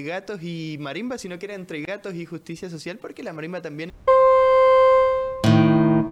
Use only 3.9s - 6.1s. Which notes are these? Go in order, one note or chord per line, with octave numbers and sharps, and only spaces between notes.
C5
A2 D#3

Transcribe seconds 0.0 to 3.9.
gatos y marimba, sino que era entre gatos y justicia social, porque la marimba también